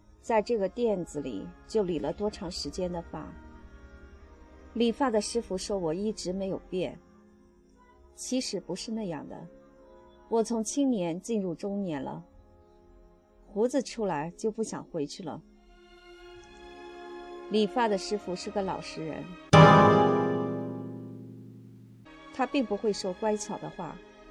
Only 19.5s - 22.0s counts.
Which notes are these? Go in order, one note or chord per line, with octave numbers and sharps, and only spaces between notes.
A#2 E3 G3 G#3 C4 D5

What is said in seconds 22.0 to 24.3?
他并不会说乖巧的话，